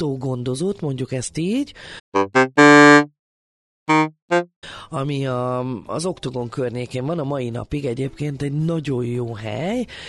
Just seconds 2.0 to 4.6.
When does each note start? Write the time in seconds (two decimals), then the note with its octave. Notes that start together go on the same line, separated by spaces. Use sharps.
2.15 G2
2.35 C3
2.58 D3
3.89 D#3
4.31 F3